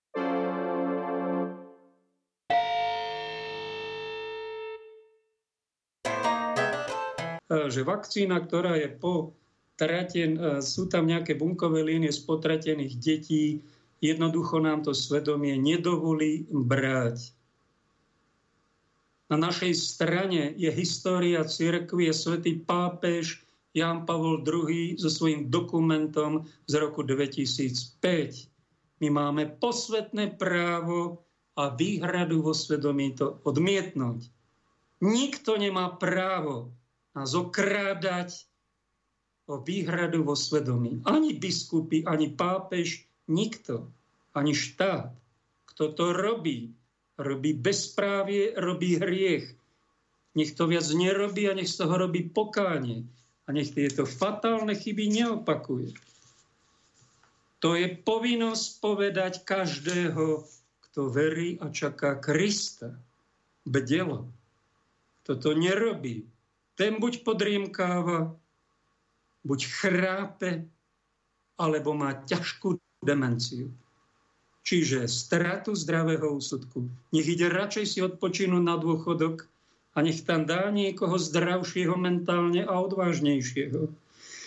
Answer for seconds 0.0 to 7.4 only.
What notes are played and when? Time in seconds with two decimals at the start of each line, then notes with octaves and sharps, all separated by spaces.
0.14 F#3 C#4 F4 A4 C5 D5
2.50 A4 F5 A#5
6.05 A2 B3 E4 C5
6.24 A#3 D#4 A#5
6.56 G#3 B3 E5 G5
6.73 D4
6.88 A4 B4 C5
7.18 E3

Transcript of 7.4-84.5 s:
že vakcína, ktorá je po traten, e, sú tam nejaké bunkové línie z potratených detí, jednoducho nám to svedomie nedovolí brať. Na našej strane je história cirkvi, je svätý pápež Jan Pavol II so svojím dokumentom z roku 2005. My máme posvetné právo a výhradu vo svedomí to odmietnúť. Nikto nemá právo nás okrádať o výhradu vo svedomí. Ani biskupy, ani pápež, nikto, ani štát. Kto to robí, robí bezprávie, robí hriech. Nech to viac nerobí a nech z toho robí pokánie. A nech tieto fatálne chyby neopakuje. To je povinnosť povedať každého, kto verí a čaká Krista. Bdelo. Kto to nerobí, ten buď podriemkáva, buď chrápe, alebo má ťažkú demenciu. Čiže stratu zdravého úsudku. Nech ide radšej si odpočinúť na dôchodok a nech tam dá niekoho zdravšieho mentálne a odvážnejšieho.